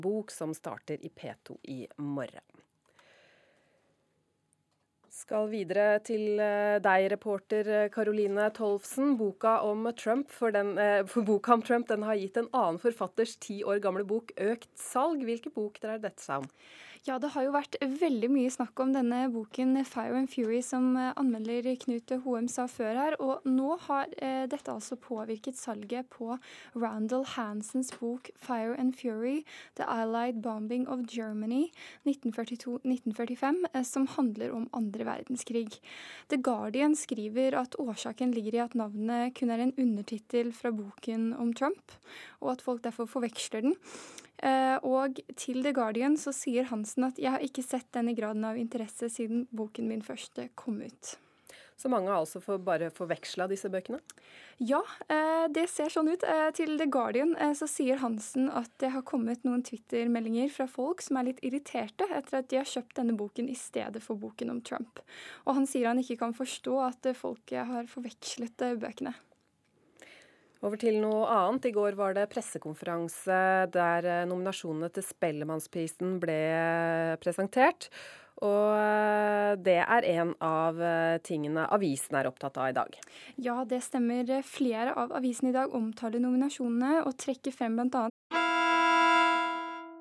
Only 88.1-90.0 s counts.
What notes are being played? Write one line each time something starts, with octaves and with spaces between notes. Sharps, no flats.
E4 F5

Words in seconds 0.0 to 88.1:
bok, som starter i P2 i morgen skal videre til eh, deg, reporter Caroline Tolfsen. Boka om Trump, for, den, for boka om Trump den har gitt en annen forfatters ti år gamle bok økt salg. Hvilken bok dreier dette seg om? Ja, det har jo vært veldig mye snakk om denne boken 'Fire and Fury', som eh, anmelder Knut Hoem sa før her. Og nå har eh, dette altså påvirket salget på Randall Hansens bok 'Fire and Fury', 'The Allied Bombing of Germany' 1942-1945, eh, som handler om andre verdenskrig. The Guardian skriver at årsaken ligger i at navnet kun er en undertittel fra boken om Trump, og at folk derfor forveksler den. Eh, og til The Guardian så sier Hansen at jeg har ikke sett denne graden av interesse siden boken min første kom ut. Så mange har altså for bare forveksla disse bøkene? Ja, eh, det ser sånn ut. Eh, til The Guardian så sier Hansen at det har kommet noen Twitter-meldinger fra folk som er litt irriterte etter at de har kjøpt denne boken i stedet for boken om Trump. Og han sier han ikke kan forstå at folk har forvekslet bøkene. Over til noe annet. I går var det pressekonferanse der eh, nominasjonene til Spellemannsprisen ble presentert. Og eh, det er en av eh, tingene avisen er opptatt av i dag. Ja, det stemmer. Flere av avisene i dag omtaler nominasjonene og trekker frem bl.a.